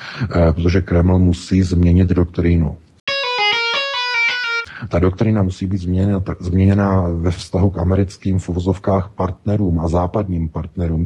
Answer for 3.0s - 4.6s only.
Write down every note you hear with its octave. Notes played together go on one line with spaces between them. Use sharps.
C#5
B4
G#4
A#4
C#5
B4
A#4
B4
A#4